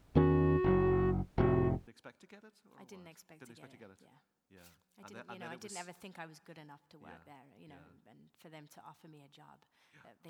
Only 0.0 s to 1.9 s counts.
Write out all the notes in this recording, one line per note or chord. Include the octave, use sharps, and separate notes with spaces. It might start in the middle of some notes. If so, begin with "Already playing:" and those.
E2 D#3 C#4 F#4
F#1 F#3
F1 A2 C3 F#4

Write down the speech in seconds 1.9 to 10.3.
expect to get it? or I didn't what? expect didn't to expect get to it. get it. Yeah. Yeah. I didn't, then- you know, I didn't ever think I was good enough to work Yeah, there, you know, yeah. and for them to offer me a job at the